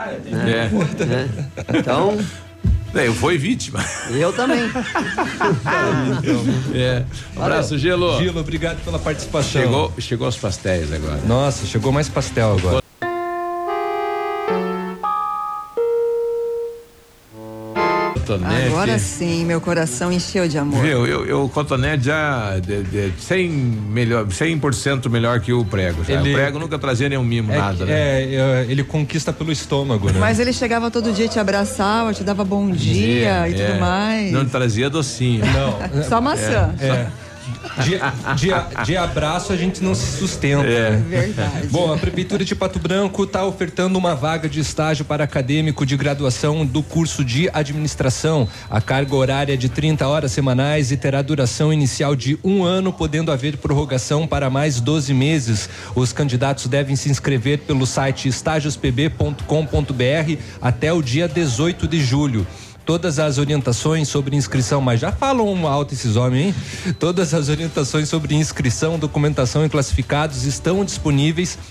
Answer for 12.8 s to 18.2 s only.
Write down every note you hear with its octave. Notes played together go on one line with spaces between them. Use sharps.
F4 A6
G4 G#4
F#3 A4
G#5 D6 D#6
A#4
A2
E3 G3 F4 G#4 A4 D#5 A5 C6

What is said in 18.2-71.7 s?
Cotonete. Agora sim, meu coração encheu de amor. Viu, eu, eu, o cotonete já de, de 100 melhor, 100% melhor que o prego. Ele- O prego nunca trazia nenhum mimo, É, nada, né? é, é, ele conquista pelo estômago, né? Mas ele chegava todo dia, te abraçava, te dava bom dia e É, tudo mais. Não trazia docinho. Não. Só maçã. É. De, de, de abraço a gente não se sustenta. É. né? Verdade. Bom, a Prefeitura de Pato Branco está ofertando uma vaga de estágio para acadêmico de graduação do curso de administração. A carga horária é de 30 horas semanais e terá duração inicial de um ano, podendo haver prorrogação para mais 12 meses. Os candidatos devem se inscrever pelo site estágiospb.com.br até o dia 18 de julho. Todas as orientações sobre inscrição, mas já falam alto esses homens, hein? Todas as orientações sobre inscrição, documentação e classificados estão disponíveis